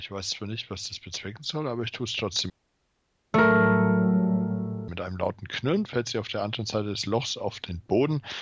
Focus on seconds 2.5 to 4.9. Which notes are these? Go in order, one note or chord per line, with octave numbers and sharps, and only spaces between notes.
A2 F#3 G3 A3 A#4